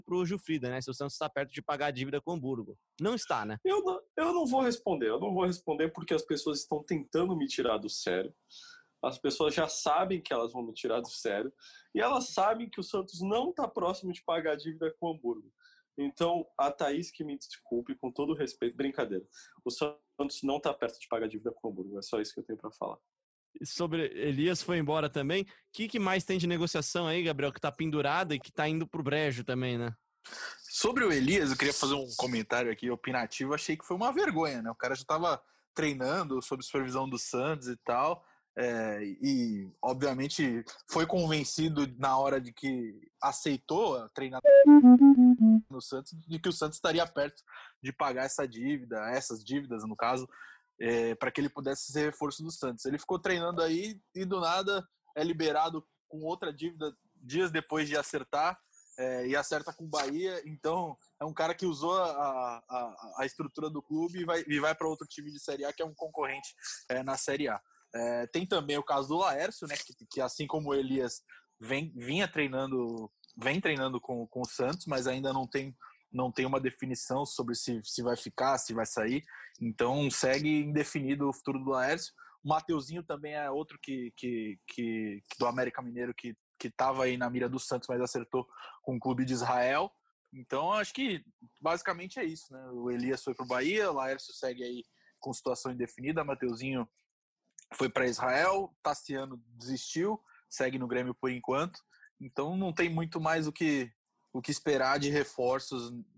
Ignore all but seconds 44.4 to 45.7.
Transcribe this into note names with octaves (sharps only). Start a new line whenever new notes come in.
D5
C#5
D4
B3
C#4
B3
A3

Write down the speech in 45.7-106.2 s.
no Santos, de que o Santos estaria perto de pagar essa dívida, essas dívidas, no caso, para que ele pudesse ser reforço do Santos. Ele ficou treinando aí e, do nada, é liberado com outra dívida dias depois de acertar. é, e acerta com o Bahia, então é um cara que usou a, a, a estrutura do clube e vai, e vai para outro time de Série A que é um concorrente é, na Série A. É, tem também o caso do Laércio, né, que, que assim como o Elias vem, vinha treinando, vem treinando com, com o Santos, mas ainda não tem, não tem uma definição sobre se, se vai ficar, se vai sair. Então segue indefinido o futuro do Laércio. O Mateuzinho também é outro que, que, que, que do América Mineiro que que estava aí na mira do Santos, mas acertou com o clube de Israel. Então, acho que basicamente é isso, né? O Elias foi para o Bahia, o Laércio segue aí com situação indefinida, Mateuzinho foi para Israel, Tassiano desistiu, segue no Grêmio por enquanto. Então, não tem muito mais o que, o que esperar de reforços,